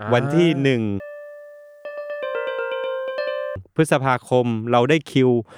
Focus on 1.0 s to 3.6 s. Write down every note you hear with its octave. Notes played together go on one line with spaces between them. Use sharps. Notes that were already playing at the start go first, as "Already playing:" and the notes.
Already playing: D5
D5
D5
D5
C5
A#4
C5
A#4
C5
C5
C5
D5
C5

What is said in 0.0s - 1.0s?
วันที่หนึ่ง